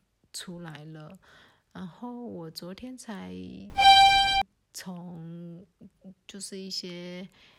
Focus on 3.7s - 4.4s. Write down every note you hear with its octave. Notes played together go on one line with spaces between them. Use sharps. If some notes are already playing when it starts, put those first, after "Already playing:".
G5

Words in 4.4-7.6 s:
从就是一些